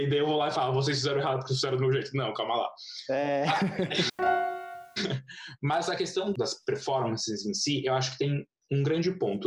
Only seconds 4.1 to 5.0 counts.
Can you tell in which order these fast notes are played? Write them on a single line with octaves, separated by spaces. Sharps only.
F#4 F5 F#5